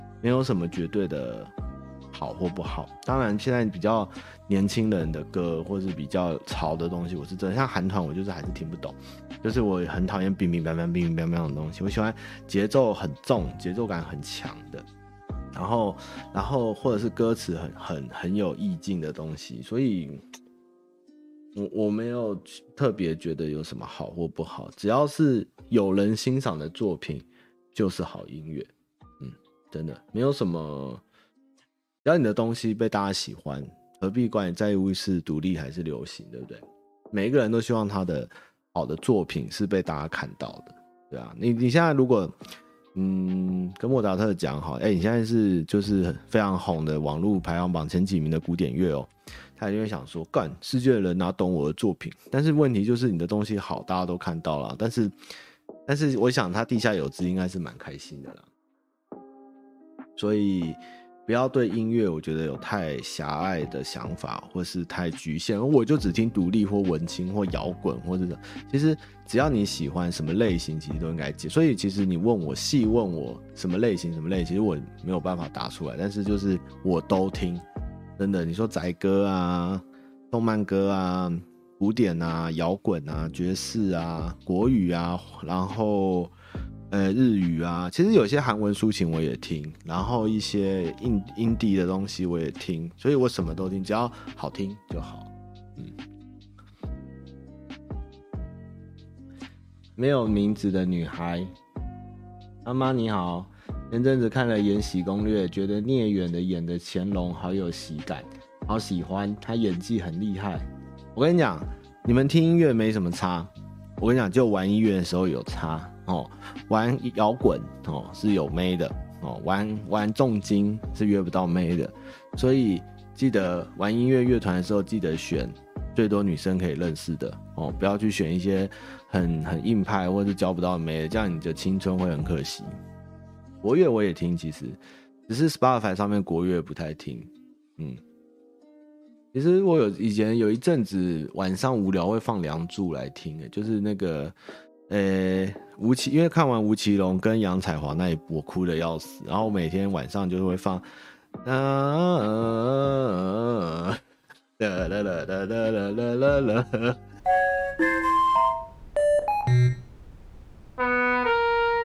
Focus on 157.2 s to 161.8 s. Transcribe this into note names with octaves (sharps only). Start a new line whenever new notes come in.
C#5 F#5
E4 C5 G#6 A6
C6
E5 A#5
D5
G#5
B2
B3
A#4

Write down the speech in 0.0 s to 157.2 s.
没有什么绝对的。好或不好，当然现在比较年轻人的歌，或是比较潮的东西，我是真的像韩团，我就是还是听不懂，就是我很讨厌乒乒乓乓、乒乒乓乓的东西，我喜欢节奏很重、节奏感很强的，然后然后或者是歌词很很很有意境的东西，所以，我我没有特别觉得有什么好或不好，只要是有人欣赏的作品，就是好音乐，嗯，真的没有什么。只要你的东西被大家喜欢，何必管你在乎是独立还是流行，对不对？每一个人都希望他的好的作品是被大家看到的，对啊。你你现在如果嗯跟莫扎特讲好，哎，你现在是就是非常红的网络排行榜前几名的古典乐哦，他就会想说，干世界的人哪懂我的作品？但是问题就是你的东西好，大家都看到了，但是但是我想他地下有知应该是蛮开心的啦，所以。不要对音乐，我觉得有太狭隘的想法，或是太局限。我就只听独立或文青或摇滚，或者其实只要你喜欢什么类型，其实都应该接。所以其实你问我细问我什么类型什么类型，其实我没有办法答出来。但是就是我都听，真的。你说宅歌啊、动漫歌啊、古典啊、摇滚啊、爵士啊、国语啊，然后。呃，日语啊，其实有些韩文抒情我也听，然后一些印印地的东西我也听，所以我什么都听，只要好听就好。嗯，没有名字的女孩，妈妈你好，前阵子看了《延禧攻略》，觉得聂远的演的乾隆好有喜感，好喜欢，他演技很厉害。我跟你讲，你们听音乐没什么差，我跟你讲，就玩音乐的时候有差。哦，玩摇滚哦是有妹的哦，玩玩重金是约不到妹的，所以记得玩音乐乐团的时候，记得选最多女生可以认识的哦，不要去选一些很很硬派或者是交不到妹的，这样你的青春会很可惜。国乐我也听，其实 只是 Spotify 上面国乐不太听。嗯，其实我有以前有一阵子晚上无聊会放《梁祝》来听，诶，就是那个。呃、欸，吴奇，因为看完吴奇隆跟杨彩华那一部，我哭的要死。然后每天晚上就会放，啊，啦啦啦啦啦啦啦啦，